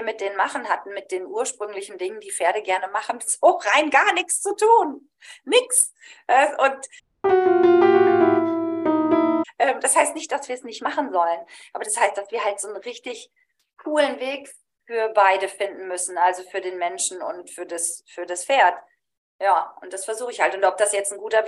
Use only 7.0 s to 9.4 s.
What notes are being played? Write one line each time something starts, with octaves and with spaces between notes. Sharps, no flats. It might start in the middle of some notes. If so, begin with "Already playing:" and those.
G4
F#4
F4
F4
G4
F#4
F4
E4
D#4
E4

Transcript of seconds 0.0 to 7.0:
mit denen machen, hatten mit den ursprünglichen Dingen, die Pferde gerne machen, so rein gar nichts zu tun. Nix. Äh, und